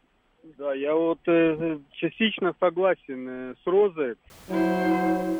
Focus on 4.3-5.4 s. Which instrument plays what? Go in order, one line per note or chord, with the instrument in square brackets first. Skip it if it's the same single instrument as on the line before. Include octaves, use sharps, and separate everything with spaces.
[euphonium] F#3 [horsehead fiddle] E4 C5